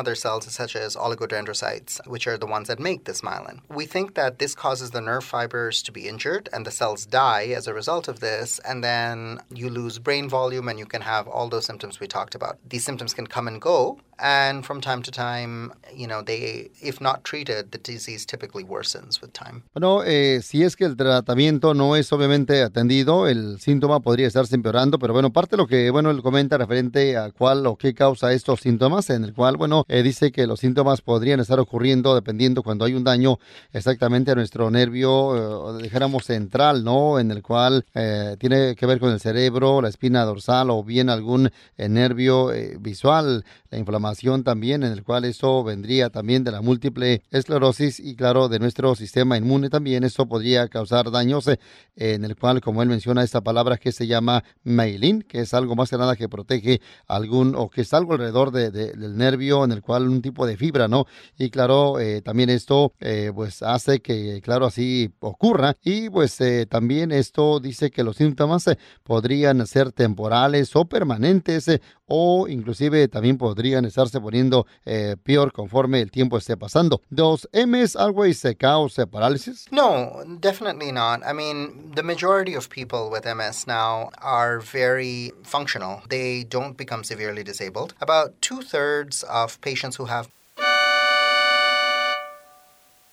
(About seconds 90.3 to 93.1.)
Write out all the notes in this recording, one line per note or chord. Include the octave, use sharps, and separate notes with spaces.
D5 F#5